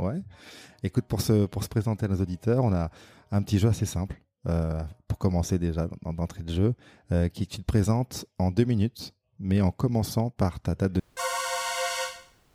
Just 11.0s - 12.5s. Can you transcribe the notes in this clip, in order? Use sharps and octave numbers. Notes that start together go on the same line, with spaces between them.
C5 F5 A#5 C#6 F#6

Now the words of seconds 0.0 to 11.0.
Ouais. Écoute, pour se, pour se présenter à nos auditeurs, on a un petit jeu assez simple, euh, pour commencer déjà d'entrée de jeu, euh, qui tu te présentes en deux minutes, mais en commençant par ta date de